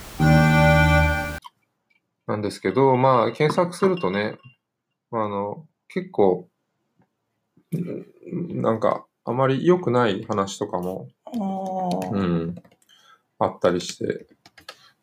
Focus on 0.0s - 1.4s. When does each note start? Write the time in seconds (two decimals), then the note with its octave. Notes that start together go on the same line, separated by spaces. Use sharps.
0.20 D#2 D4 G5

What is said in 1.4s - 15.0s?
なんですけど、まあ、検索するとね、あの、結構、んなんか、あまり良くない話とかも、うん、あったりして、